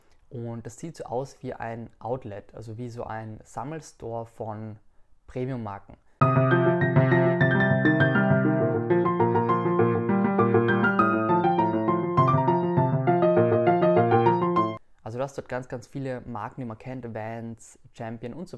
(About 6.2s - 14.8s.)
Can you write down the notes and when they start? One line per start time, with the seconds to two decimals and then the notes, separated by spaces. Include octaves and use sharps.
6.21 C3 D#6
6.36 C3
6.51 F3 G6
6.66 F3
6.81 C3 A#6
6.96 C3
7.11 F3 A#6
7.25 F3
7.41 C3 A6
7.51 G3 G6
7.60 A6
7.70 C3
7.85 D#3 A6
8.00 C3 G6
8.15 G3 F6
8.30 C3
8.45 D#3
8.60 A#2
8.74 A#2
8.90 F3
9.04 F3 C6
9.19 A#2 A#5
9.34 A#2 A#5
9.49 F3 C6
9.65 F3
9.79 A#2
9.95 A#2
10.09 G3
10.24 G3
10.38 A#2 D6
10.54 A#2
10.68 G3 G6
10.83 G3 F6
10.99 A2 D#6
11.13 A2
11.29 F3 A5
11.44 F3 G5
11.58 A2 A#5
11.73 A2
11.88 F3 C6
12.03 F3
12.17 C3 C6
12.28 D6
12.33 C3 A#5
12.47 F3 A#5
12.63 F3
12.77 C3 A5
12.92 C3
13.07 F3 F5
13.22 F3 D#5
13.36 A#2 D#5
13.51 A#2 D#5
13.67 F3 F5
13.81 F3 D#5
13.96 A#2 F5
14.11 A#2 G5
14.26 F3 A#5
14.41 F3 C6
14.56 A2 C6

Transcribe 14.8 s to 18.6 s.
Also du hast dort ganz, ganz viele Marken, die man kennt, Vans, Champion und so